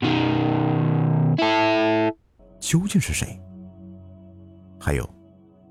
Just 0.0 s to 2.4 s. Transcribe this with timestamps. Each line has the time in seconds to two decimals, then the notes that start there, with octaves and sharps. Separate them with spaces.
0.02 B2 D#3
1.38 E4 A4